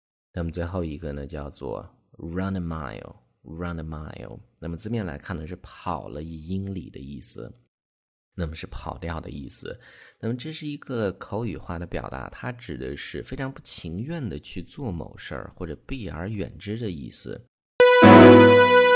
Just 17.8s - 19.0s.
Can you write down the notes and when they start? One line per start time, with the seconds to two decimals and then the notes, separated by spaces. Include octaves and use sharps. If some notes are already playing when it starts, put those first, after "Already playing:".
Already playing: B4
18.02 G#2 F#3 B3 E4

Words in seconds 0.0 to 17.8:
那么最后一个呢，叫做 run a mile。run a mile，那么字面来看呢，是跑了一英里的意思。那么是跑掉的意思，那么这是一个口语化的表达，它指的是非常不情愿的去做某事儿或者避而远之的意思。